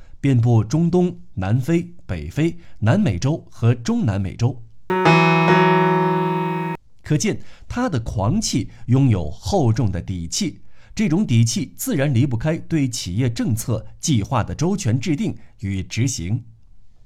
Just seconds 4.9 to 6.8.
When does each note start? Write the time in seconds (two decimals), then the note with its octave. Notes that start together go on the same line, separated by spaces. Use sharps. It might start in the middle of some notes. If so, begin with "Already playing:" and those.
Already playing: F#3
5.05 E3
5.48 F#3